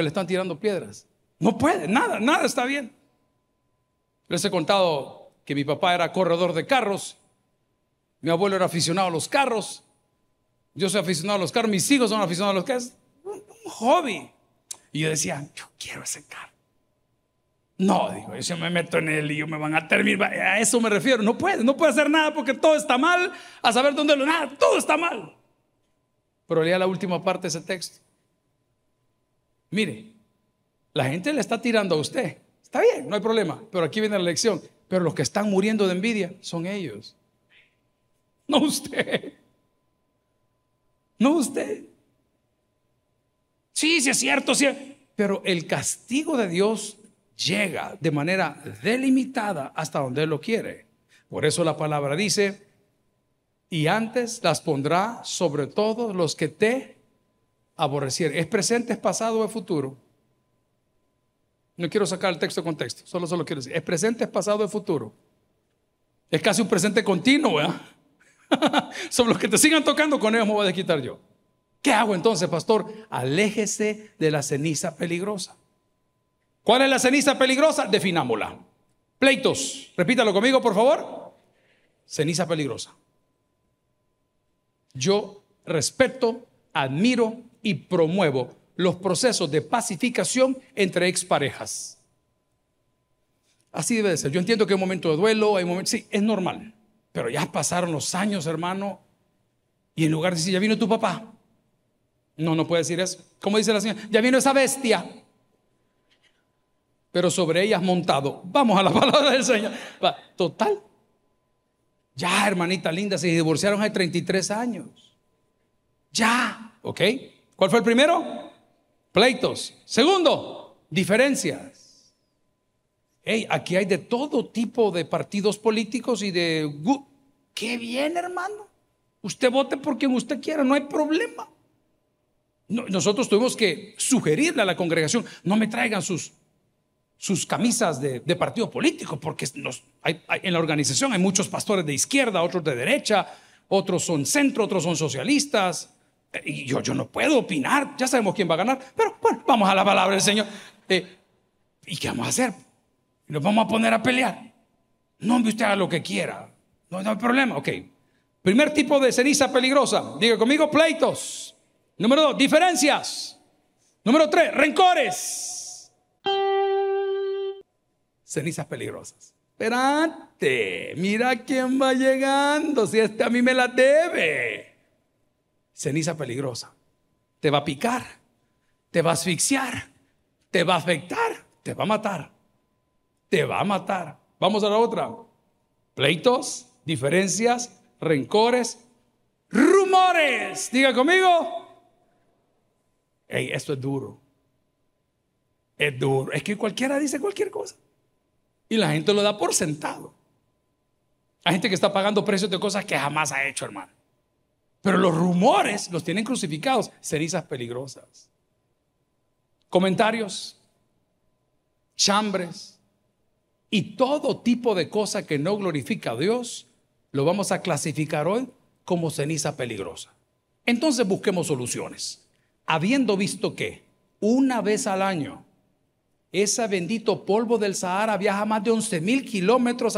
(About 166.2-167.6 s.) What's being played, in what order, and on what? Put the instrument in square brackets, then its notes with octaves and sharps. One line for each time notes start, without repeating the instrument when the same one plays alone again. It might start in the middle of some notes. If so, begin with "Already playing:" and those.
[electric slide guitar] G4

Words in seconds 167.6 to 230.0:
cenizas peligrosas. Espérate, mira quién va llegando, si este a mí me la debe. Ceniza peligrosa. Te va a picar, te va a asfixiar, te va a afectar, te va a matar. Te va a matar. Vamos a la otra. Pleitos, diferencias, rencores, rumores. Diga conmigo. Hey, esto es duro. Es duro. Es que cualquiera dice cualquier cosa. Y la gente lo da por sentado. Hay gente que está pagando precios de cosas que jamás ha hecho, hermano. Pero los rumores los tienen crucificados, cenizas peligrosas. Comentarios. chambres y todo tipo de cosa que no glorifica a Dios, lo vamos a clasificar hoy como ceniza peligrosa. Entonces busquemos soluciones. Habiendo visto que una vez al año ese bendito polvo del Sahara viaja más de 11 mil kilómetros